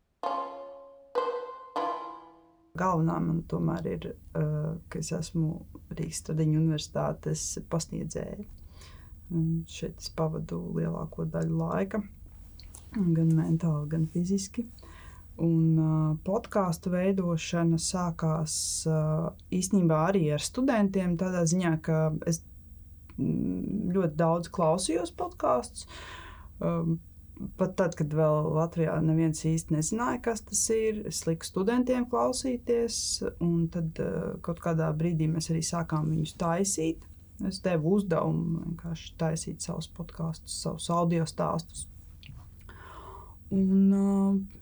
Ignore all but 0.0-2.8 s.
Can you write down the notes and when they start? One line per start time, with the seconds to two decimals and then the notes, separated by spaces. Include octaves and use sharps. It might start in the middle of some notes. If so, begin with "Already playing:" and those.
0.23 C#4 F4
1.15 B4 C5
1.76 E3 E4 F4